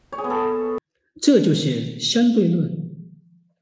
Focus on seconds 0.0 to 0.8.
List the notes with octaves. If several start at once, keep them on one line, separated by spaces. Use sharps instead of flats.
C#5
G#4
B3
A4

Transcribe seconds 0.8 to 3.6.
这就是相对论。”